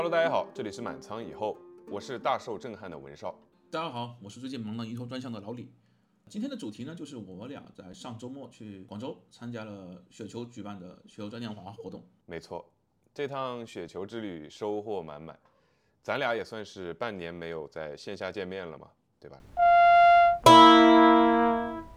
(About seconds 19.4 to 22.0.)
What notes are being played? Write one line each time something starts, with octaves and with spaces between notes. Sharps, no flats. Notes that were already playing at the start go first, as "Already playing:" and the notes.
F5
A#3 E4